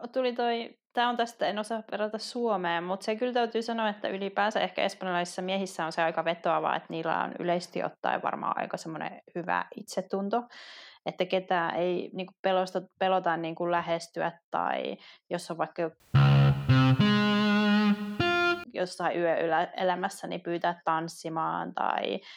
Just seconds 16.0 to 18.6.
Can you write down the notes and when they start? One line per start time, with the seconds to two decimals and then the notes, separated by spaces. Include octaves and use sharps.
16.15 C#2
16.69 C3
17.00 G#3
18.20 F4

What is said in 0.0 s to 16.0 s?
tuli toi, tämä on tästä, en osaa verrata Suomeen, mutta se kyllä täytyy sanoa, että ylipäänsä ehkä espanjalaisissa miehissä on se aika vetoava, että niillä on yleisesti ottaen varmaan aika semmoinen hyvä itsetunto että ketään ei niin kuin pelosta, pelota niin kuin lähestyä tai jos on vaikka